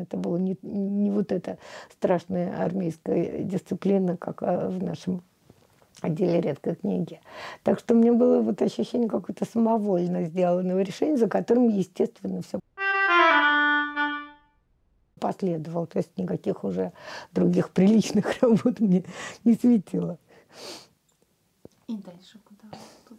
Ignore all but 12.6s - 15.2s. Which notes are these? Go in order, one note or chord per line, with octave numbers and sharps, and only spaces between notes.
G4
G4
F4
E4
D4
D4
D4